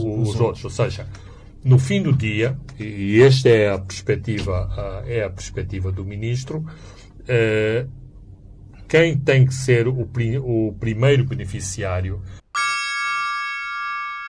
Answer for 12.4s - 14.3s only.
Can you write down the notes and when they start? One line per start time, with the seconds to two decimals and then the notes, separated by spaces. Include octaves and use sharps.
12.55 D6 F6 G#6 C#7